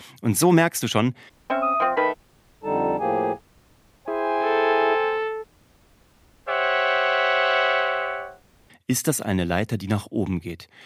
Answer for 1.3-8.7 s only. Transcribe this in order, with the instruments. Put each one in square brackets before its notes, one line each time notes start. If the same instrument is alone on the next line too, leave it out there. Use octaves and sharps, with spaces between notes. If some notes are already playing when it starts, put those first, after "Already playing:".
[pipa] C4 C#4 E5
[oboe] D#6
[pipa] F3 C4
[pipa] D#3 A3 B4 [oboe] B5
[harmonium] F2 D3 G3 D#4 A4 A5
A2 F3 A#3 G4 G#4 G#5
[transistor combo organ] E4 G#4 [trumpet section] C5 G5 G#5
[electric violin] A4
[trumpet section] G4 C5 C#5 E5 F#5